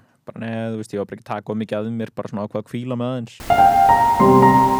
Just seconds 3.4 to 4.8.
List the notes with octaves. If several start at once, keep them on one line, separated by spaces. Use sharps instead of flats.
F5
G5
A#5
C3 G3 C4 C6
A#5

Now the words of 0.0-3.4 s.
Bara neð, þú veist, ég var bara ekki að taka of mikið að mér bara svona ákvað að kvíla með aðeins.